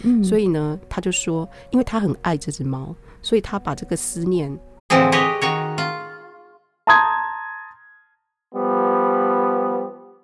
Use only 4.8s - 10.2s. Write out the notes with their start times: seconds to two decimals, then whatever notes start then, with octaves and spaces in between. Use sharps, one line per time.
4.90 A2 D3 E3 F3 C4 G#4
5.12 G4 G#4 B4 C#5 D#5
5.41 D#3 F#4 C#5
5.78 F4
6.87 A5 A#5 C6 D#6 G6 G#6
8.55 F3 G3 B3